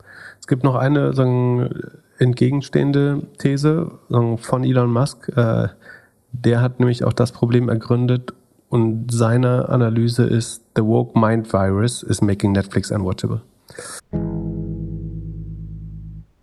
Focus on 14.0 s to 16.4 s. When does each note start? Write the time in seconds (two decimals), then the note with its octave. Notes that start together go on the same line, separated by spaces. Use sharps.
14.13 G#1 F2 E3 G#3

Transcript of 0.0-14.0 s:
Es gibt noch eine sagen, entgegenstehende These sagen, von Elon Musk. Äh, der hat nämlich auch das Problem ergründet und seine Analyse ist, the woke mind virus is making Netflix unwatchable.